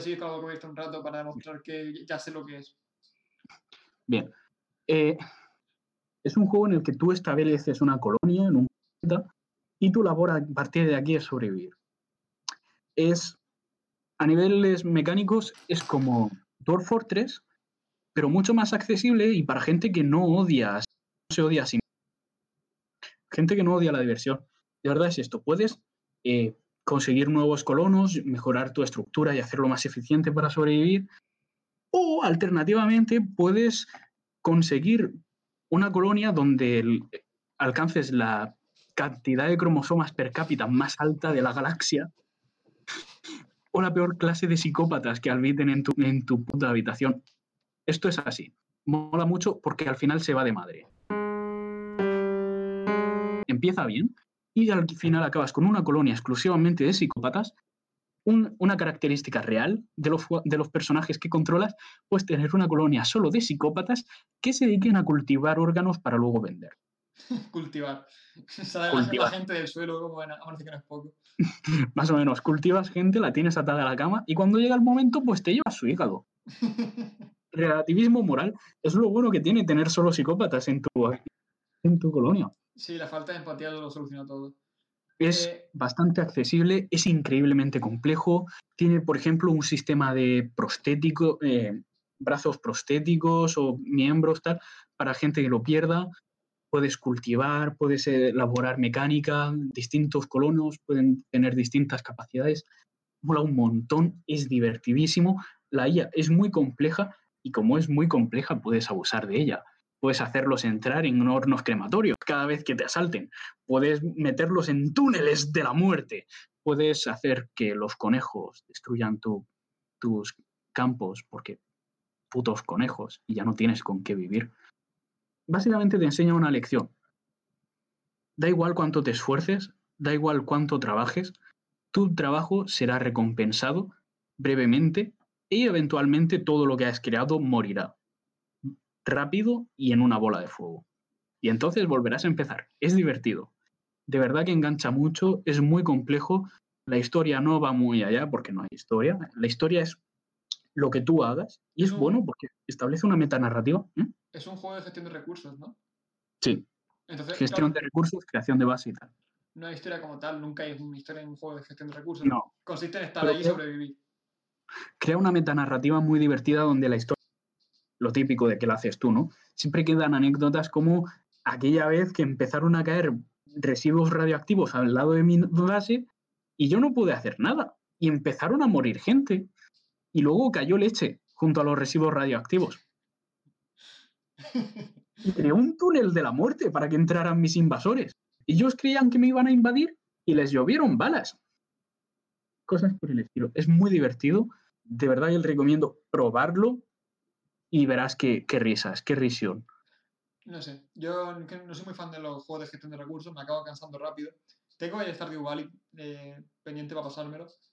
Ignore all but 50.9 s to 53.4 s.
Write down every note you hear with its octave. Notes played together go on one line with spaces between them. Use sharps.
G#3
G3
G#3